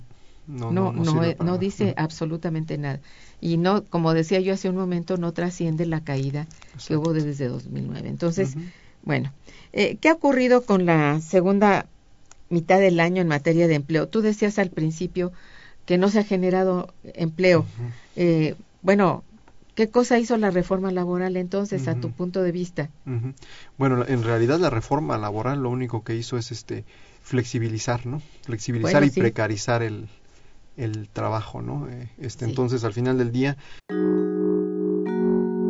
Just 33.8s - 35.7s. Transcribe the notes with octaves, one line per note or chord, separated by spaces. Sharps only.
F#3 D#4 F#4 G#4
G#4
F#3 A#3 F#4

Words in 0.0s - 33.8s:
No, no, no, no dice absolutamente nada. Y no, como decía yo hace un momento, no trasciende la caída que hubo desde 2009. Entonces, Ujú. bueno, eh, ¿qué ha ocurrido con la segunda mitad del año en materia de empleo? Tú decías al principio que no se ha generado empleo. Eh, bueno, ¿qué cosa hizo la reforma laboral entonces, a tu punto de vista? Bueno, en realidad la reforma laboral lo único que hizo es este flexibilizar, ¿no? Flexibilizar Bueno, y sí. precarizar el, el trabajo, ¿no? Eh, este, Sí. Entonces, al final del día,